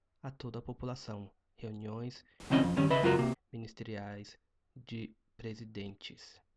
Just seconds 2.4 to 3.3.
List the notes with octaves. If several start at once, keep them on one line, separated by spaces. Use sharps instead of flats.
C#2 B2 E3 C4 C#4 D#5
F2
G2 D#3 C#4
C#3 B4 D#5 E5 B5
C#2 F#2 F4 F#4 A#4
C3 A#3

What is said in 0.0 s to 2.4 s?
a toda a população. Reuniões